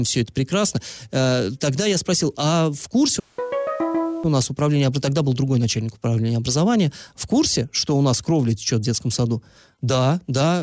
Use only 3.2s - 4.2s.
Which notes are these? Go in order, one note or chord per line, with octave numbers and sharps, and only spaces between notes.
B4
C#5
D#5
E4
E4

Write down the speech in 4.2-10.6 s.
у нас управление, тогда был другой начальник управления образования, в курсе, что у нас кровля течет в детском саду? Да, да,